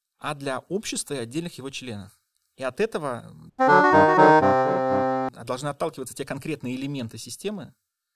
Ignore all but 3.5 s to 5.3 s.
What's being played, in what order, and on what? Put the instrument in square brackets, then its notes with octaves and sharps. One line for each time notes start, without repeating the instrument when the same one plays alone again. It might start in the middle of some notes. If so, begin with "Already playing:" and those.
[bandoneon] C4
D3 F#3 D4
F#4
G2 D#3 D#4
F#4
D3 D#3 F#3 D#4
G2 C3 C4
D3 F#3
G2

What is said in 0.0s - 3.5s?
а для общества и отдельных его членов. И от этого